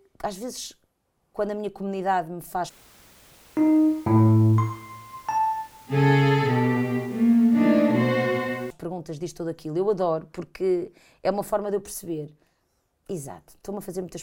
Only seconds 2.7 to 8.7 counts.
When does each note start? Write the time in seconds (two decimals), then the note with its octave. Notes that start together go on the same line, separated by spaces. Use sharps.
3.57 D#4
4.06 A2
4.58 C6
5.29 A5
5.90 C#3 G#4 A4
6.45 B2 G4
7.09 A3 A#3
7.53 E3 A3 A#3 D4 D#4
7.92 B2 F#4 C5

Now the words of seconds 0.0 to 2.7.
às vezes, quando a minha comunidade me faz